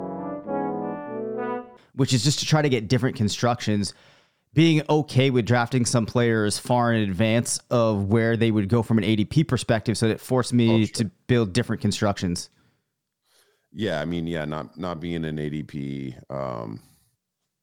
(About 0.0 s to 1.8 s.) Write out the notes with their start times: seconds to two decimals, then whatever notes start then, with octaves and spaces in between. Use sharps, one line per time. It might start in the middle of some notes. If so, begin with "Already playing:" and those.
Already playing: F#2 C#3 E3
0.16 D4
0.46 G#2 E3 G#3 B3 C#4
0.76 D4
1.06 B2 A3
1.36 B3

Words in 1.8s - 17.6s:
which is just to try to get different constructions. Being okay with drafting some players far in advance of where they would go from an ADP perspective, so that it forced me Oh, sure. to build different constructions. Yeah, I mean, yeah, not not being an ADP, um,